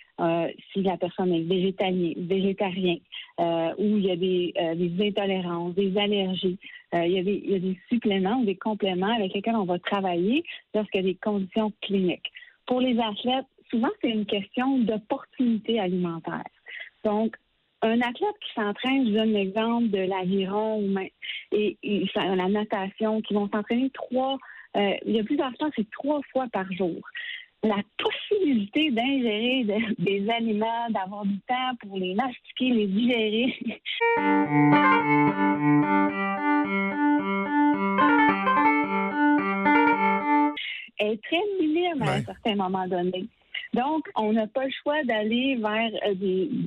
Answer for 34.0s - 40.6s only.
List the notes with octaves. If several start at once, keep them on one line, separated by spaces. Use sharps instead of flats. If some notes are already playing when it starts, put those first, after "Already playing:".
Already playing: A#4
G3 D4
D3
G3 D4 D5
C5
A#4
D3 A4
G3 D4
D3
G3 D4
G3 G4
D4
G3
D4
G3
D4
G3
D4 C5
A#4
A4
G3 G4
C5
D4
A4
G3
D4
G3 G4
D4
A#4
A#4
G3 A4
D4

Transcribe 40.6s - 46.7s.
est très minime à un certain moment donné. Donc, on n'a pas le choix d'aller vers euh, des,